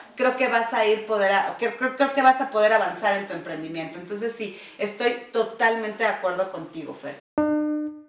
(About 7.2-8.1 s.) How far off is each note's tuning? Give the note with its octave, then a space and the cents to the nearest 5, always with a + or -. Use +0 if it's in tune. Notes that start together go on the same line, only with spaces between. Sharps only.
D4 +45